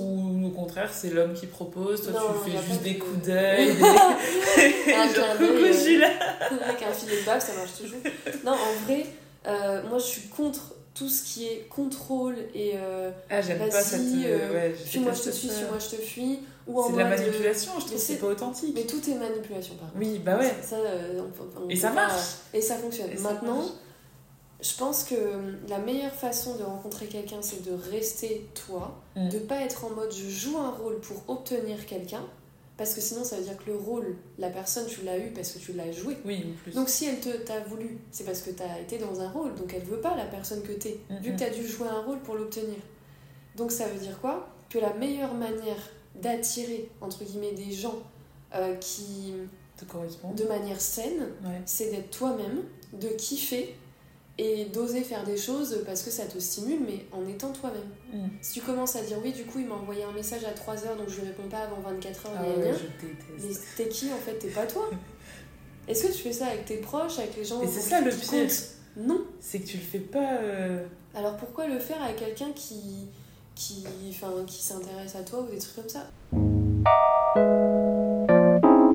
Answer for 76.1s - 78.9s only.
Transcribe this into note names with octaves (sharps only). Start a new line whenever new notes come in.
D#2 G#2
D#5 E5 F#5 A#5 D6
G#3 B4 E5
F3 A#3 D5
C4 C#4 D#4 E4 G#4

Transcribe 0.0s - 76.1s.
Ou au contraire, c'est l'homme qui propose, toi Non, tu fais juste de- des coups d'œil, des... Genre, d'œil, coucou, euh. je suis là. Avec un filet de bave, ça marche toujours. Non, en vrai, euh, moi je suis contre tout ce qui est contrôle et euh, Ah, j'aime pas cette. euh, ouais, je te suis, ça. suis-moi je te fuis. Ou C'est de la manipulation, je trouve c'est pas authentique. Mais tout est manipulation par contre. Oui, bah ouais. Ça, euh, on- on Et ça pas- marche. Et ça fonctionne. Et Maintenant. Je pense que la meilleure façon de rencontrer quelqu'un, c'est de rester toi, Mm. de pas être en mode je joue un rôle pour obtenir quelqu'un, parce que sinon ça veut dire que le rôle, la personne, tu l'as eu parce que tu l'as joué. Oui, en plus. Donc si elle te t'a voulu, c'est parce que t'as été dans un rôle, donc elle veut pas la personne que t'es, Mhm. vu que t'as dû jouer un rôle pour l'obtenir. Donc ça veut dire quoi? Que la meilleure manière d'attirer, entre guillemets, des gens euh, qui, te correspond. de manière saine, Ouais. c'est d'être toi-même, de kiffer et d'oser faire des choses parce que ça te stimule, mais en étant toi-même. Mm. Si tu commences à dire oui, du coup il m'a envoyé un message à 3h, donc je lui réponds pas avant 24h, Ah ouais, mais t'es qui en fait? T'es pas toi? Est-ce que tu fais ça avec tes proches, avec les gens Et c'est ça le pire. Non. C'est que tu le fais pas. euh, Alors pourquoi le faire avec quelqu'un qui qui, qui s'intéresse à toi ou des trucs comme ça?